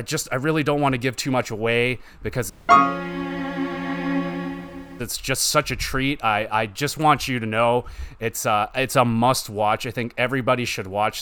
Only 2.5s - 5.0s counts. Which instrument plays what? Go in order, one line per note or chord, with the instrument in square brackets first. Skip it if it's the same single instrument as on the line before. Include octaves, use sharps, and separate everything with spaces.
[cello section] F3 C#4 [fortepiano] F5 C#6 D#6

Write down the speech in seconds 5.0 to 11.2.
it's just such a treat. I, I just want you to know it's uh it's a must watch. I think everybody should watch